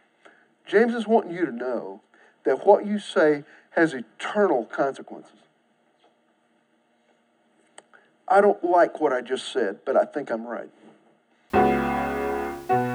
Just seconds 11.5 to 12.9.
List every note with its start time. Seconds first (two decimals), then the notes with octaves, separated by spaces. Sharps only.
11.53 C#2 C#3 B3 F#4
12.69 B2 B3 F#4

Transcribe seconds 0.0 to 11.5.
James is wanting you to know that what you say has eternal consequences. I don't like what I just said, but I think I'm right.